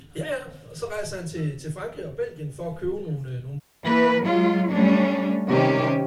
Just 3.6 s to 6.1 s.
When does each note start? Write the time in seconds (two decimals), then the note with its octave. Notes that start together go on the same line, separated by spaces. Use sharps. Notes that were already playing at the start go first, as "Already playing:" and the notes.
3.84 E3 A#3 B4
4.22 F#3 G#3 F4
4.70 G3 A3 C#4 D4
5.48 C3 D#3 G3 C#4 G4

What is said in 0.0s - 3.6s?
Ja, ja. Og så rejser han til, til Frankrig og Belgien for at købe nogle, øh, nogle